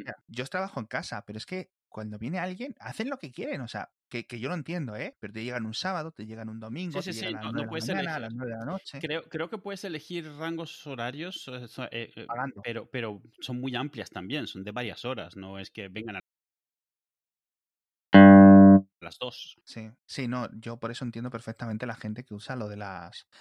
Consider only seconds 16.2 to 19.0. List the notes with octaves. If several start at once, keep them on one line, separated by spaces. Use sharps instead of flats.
G2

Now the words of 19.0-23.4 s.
las 2. Sí, sí, no, yo por eso entiendo perfectamente la gente que usa lo de las,